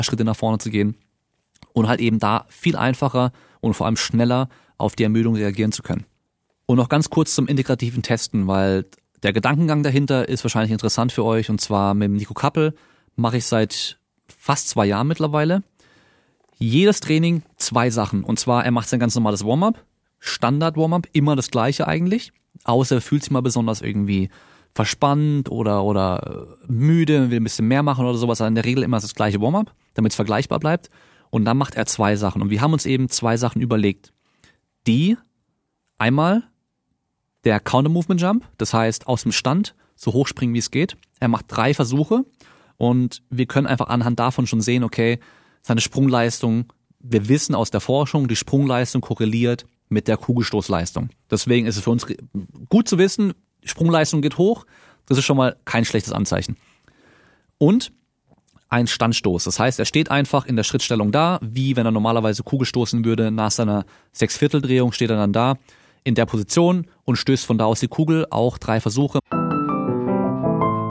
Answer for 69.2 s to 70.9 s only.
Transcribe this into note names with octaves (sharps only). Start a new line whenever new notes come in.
E3 G3 B3 E6
D3 E6
G3 C4 D6
B2
G3 C4
C3
E3 A3
A2 C6